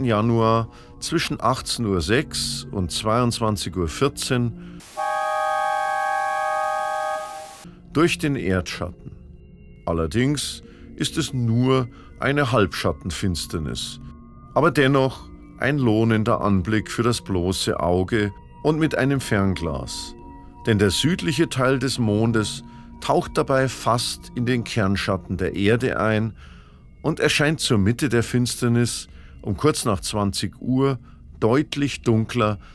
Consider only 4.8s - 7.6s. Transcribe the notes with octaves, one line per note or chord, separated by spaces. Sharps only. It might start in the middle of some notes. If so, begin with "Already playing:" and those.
D#5 G5 G#5 C#6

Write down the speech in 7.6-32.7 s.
durch den Erdschatten. Allerdings ist es nur eine Halbschattenfinsternis, aber dennoch ein lohnender Anblick für das bloße Auge und mit einem Fernglas. Denn der südliche Teil des Mondes taucht dabei fast in den Kernschatten der Erde ein und erscheint zur Mitte der Finsternis um kurz nach 20 Uhr deutlich dunkler